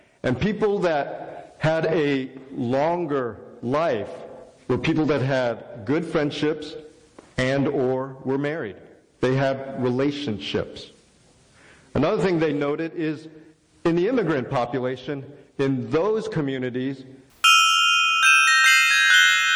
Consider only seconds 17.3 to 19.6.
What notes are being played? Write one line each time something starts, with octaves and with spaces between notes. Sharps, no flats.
E6 F6 D#7 F7 G7
G6 D#7 E7
A#6
G6 C7 F#7
G#6
F#6 G7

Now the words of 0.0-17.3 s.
And people that had a longer life were people that had good friendships and or were married. They had relationships. Another thing they noted is in the immigrant population, in those communities,